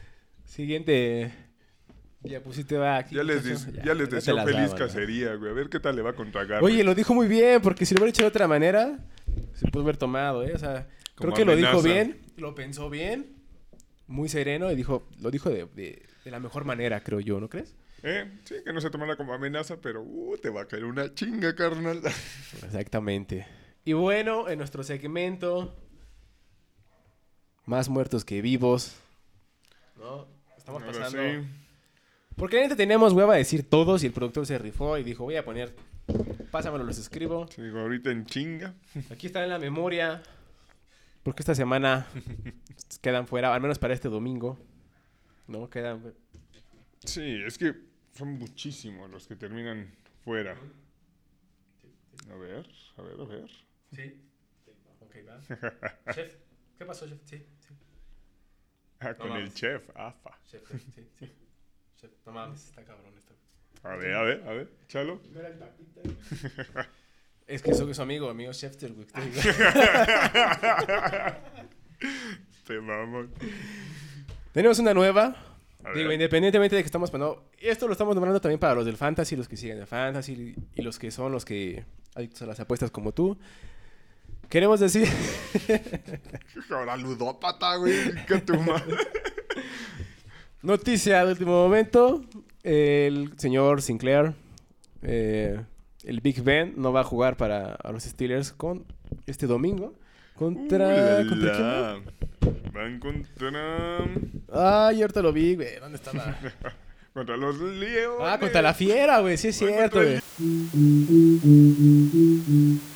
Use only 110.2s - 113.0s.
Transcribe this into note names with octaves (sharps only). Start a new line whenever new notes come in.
E3
D3
E3
D3
D3
E3
D3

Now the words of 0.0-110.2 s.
Siguiente diapositiva aquí. Ya les, des- ya les deseo feliz cacería, güey. A ver qué tal le va contra Garrett. Oye, lo dijo muy bien, porque si lo hubiera hecho de otra manera, se pudo haber tomado, ¿eh? O sea, Como creo que lo dijo bien, lo pensó bien, muy sereno y dijo, lo dijo de, de- de la mejor manera, creo yo, ¿no crees? ¿Eh? Sí, que no se tomara como amenaza, pero uh, te va a caer una chinga, carnal. Exactamente. Y bueno, en nuestro segmento, más muertos que vivos, ¿no? Estamos Ahora pasando... sí. Porque neta teníamos hueva a decir todos y el productor se rifó y dijo, voy a poner, pásamelo, los escribo. Te digo, ahorita en chinga. Aquí está en la memoria. Porque esta semana quedan fuera, al menos para este domingo. ¿No? Quedan. Sí, es que son muchísimos los que terminan fuera. A ver, a ver, a ver. Sí. Ok, va. Chef. ¿Qué pasó, chef? Sí, sí. Ah, con el chef, afa. Chef, sí, sí. Chef, no mames, está cabrón esto. A ver, a ver, a ver, chalo. No era el papita. Es que soy su amigo, amigo Chefter, güey. Te vamos. Tenemos una nueva. Digo, independientemente de que estamos poniendo. Esto lo estamos nombrando también para los del Fantasy, los que siguen de Fantasy y los que son los que adictos a las apuestas como tú. Queremos decir. Ahora ludópata, güey. Que tu madre. Noticia de último momento. El señor Sinclair, eh, el Big Ben, no va a jugar para a los Steelers con este domingo. Contra. Uh, ¿Contra quién? la. Van contra. Ay, ahorita lo vi, güey. ¿Dónde estaba? Contra los leones. ah, contra la fiera, güey. Sí es Van cierto, Contra el güey.